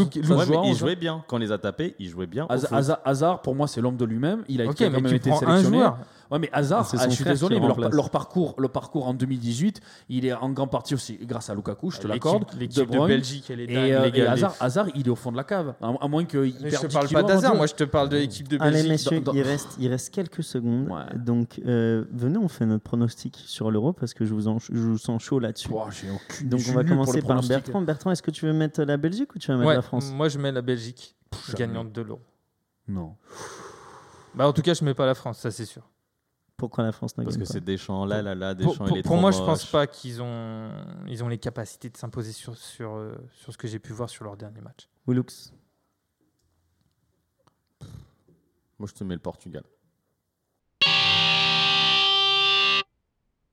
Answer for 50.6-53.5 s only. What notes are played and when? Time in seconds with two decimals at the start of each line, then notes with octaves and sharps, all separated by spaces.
50.82 G4 C#5